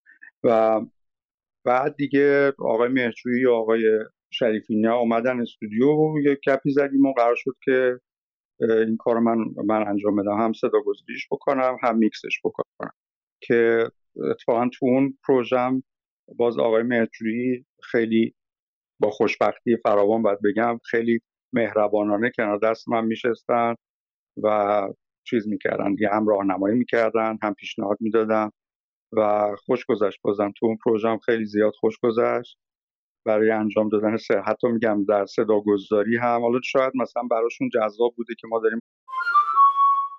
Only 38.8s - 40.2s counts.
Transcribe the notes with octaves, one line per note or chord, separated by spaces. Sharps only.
C6
F6
D6
E6
C#6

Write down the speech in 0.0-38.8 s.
و بعد دیگه آقای مهرجویی و آقای شریفینی اومدن استودیو و یک کپی زدیم و قرار شد که این کار من من انجام بدم. هم صدا گذاریش بکنم هم میکسش بکنم. که اتفاقا تو اون پروژم باز آقای مهرجویی خیلی با خوشبختی فراوان باید بگم خیلی مهربانانه کنار دست من میشستن و چیز می‌کردن دیگه هم راهنمایی می‌کردن هم پیشنهاد می‌دادن و خوش گذشت. بازم تو اون پروژم خیلی زیاد خوش گذشت. برای انجام دادن سه. حتی میگم در صدا گذاری هم حالا شاید مثلا براشون جذاب بوده که ما داریم